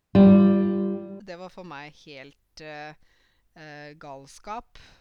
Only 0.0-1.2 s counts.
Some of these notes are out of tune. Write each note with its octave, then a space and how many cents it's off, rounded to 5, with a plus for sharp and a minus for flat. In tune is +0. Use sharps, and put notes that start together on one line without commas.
G3 +0 F4 -30